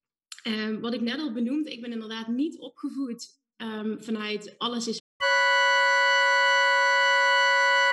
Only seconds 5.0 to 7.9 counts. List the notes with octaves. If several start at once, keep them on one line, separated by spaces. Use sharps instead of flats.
C#5 B5 F#6